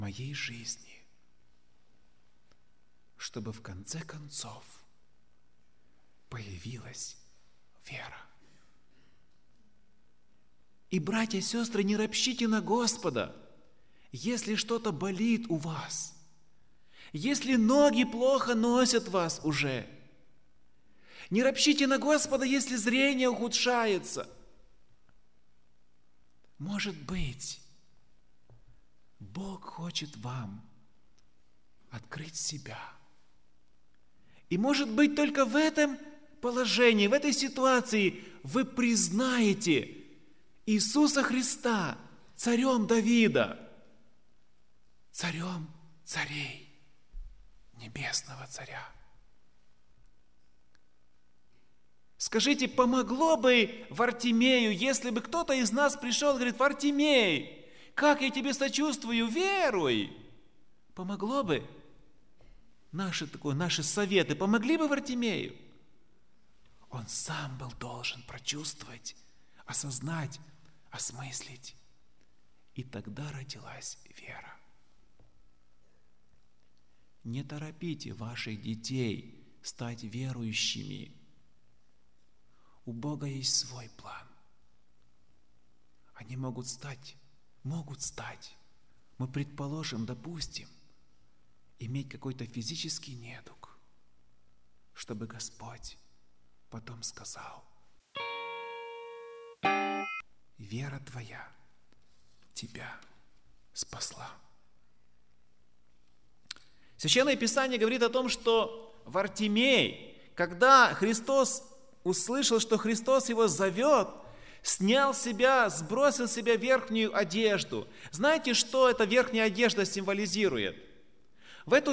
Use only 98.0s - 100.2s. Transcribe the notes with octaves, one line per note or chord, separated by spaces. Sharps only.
A#4 C#5
G#3 D4 G4 G5 E6 C7 D#7